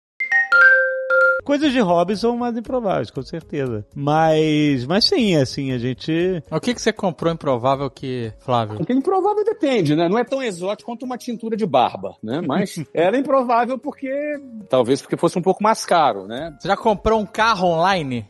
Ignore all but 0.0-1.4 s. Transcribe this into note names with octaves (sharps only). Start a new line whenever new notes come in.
C7
G5 A#6
C5 F6
G6
C5
C5
C5 F6
F6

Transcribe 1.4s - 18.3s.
Coisas de hobby são mais improváveis, com certeza. Mas, mas sim, assim, a gente... O que, que você comprou improvável que, Flávio? Porque improvável depende, né? Não é tão exótico quanto uma tintura de barba, né? Mas era improvável porque... Talvez porque fosse um pouco mais caro, né? Você já comprou um carro online?